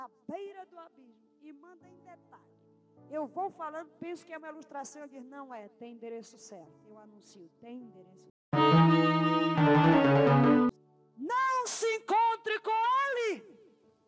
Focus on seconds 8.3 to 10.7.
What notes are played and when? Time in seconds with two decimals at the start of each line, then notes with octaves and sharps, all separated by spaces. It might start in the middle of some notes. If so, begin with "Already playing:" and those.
8.53 D3 D#4
8.72 E3
8.88 D#4
9.23 D#4
9.57 D#3 D4
9.66 D3
9.75 D#3
9.84 E3
9.92 D#3 C#4
10.04 C#3
10.15 D3
10.26 C#3 B3
10.43 D3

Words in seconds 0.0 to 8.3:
à beira do abismo e manda em detalhe. Eu vou falando, penso que é uma ilustração. Eu digo, não é, tem endereço certo. Eu anuncio, tem endereço